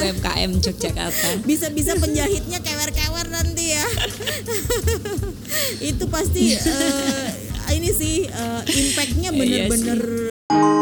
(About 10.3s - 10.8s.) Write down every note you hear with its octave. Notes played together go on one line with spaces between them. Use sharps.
D#3 G#3 D#4 G#5
C6